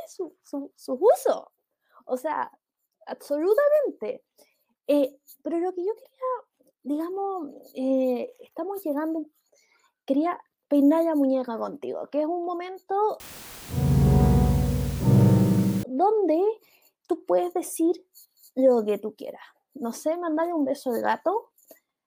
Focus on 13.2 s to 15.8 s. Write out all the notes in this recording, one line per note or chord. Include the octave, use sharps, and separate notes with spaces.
B1 E2 G2 C#3 A#3 B3
A2 C3 D#3 E3 F#3 G3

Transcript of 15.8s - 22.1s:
donde tú puedes decir lo que tú quieras. No sé, mandarle un beso al gato,